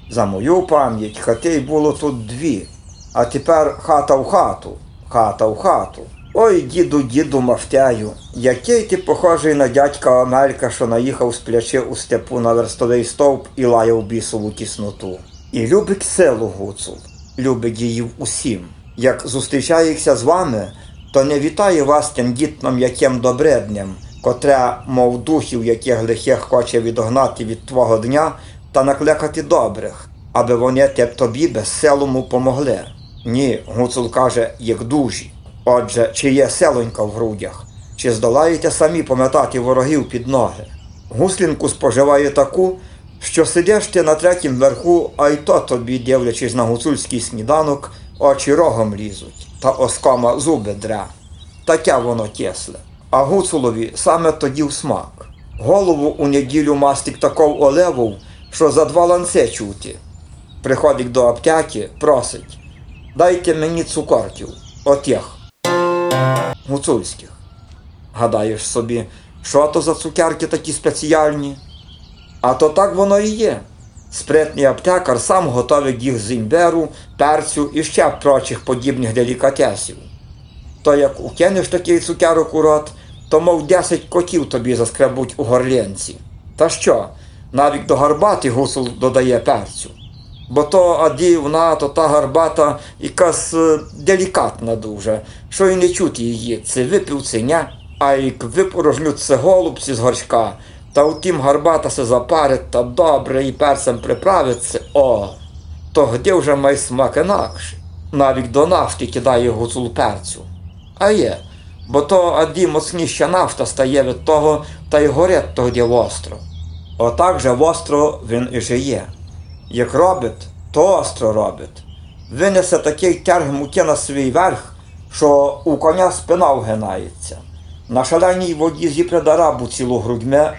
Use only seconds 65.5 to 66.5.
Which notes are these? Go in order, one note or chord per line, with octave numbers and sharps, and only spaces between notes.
F3
C3
E2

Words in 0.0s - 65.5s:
За мою пам'ять хати було тут дві, а тепер хата в хату, хата в хату. Ой, діду, діду Мафтяю, який ти похожий на дядька Омелька, що наїхав з плячи у степу на верстовий стовп і лаяв бісову тісноту. І любить селу гуцул, любить її усім. Як зустрічається з вами, то не вітає вас тим дітном яким добредням, котре, мов духів, яких лихих хоче відогнати від твого дня та накликати добрих, аби вони те тобі безселому помогли. Ні, гуцул каже, як дужі. Отже, чи є селонька в грудях, чи здолаєте самі пам'ятати ворогів під ноги? Гуслінку споживаю таку, що сидиш ти на третім верху, а й то тобі, дивлячись на гуцульський сніданок, очі рогом лізуть, та оскома зуби дре. Таке воно кисле. А гуцулові саме тоді в смак. Голову у неділю мастик таков оливов, що за два ланце чути. Приходить до аптеки, просить дайте мені цукорків, отих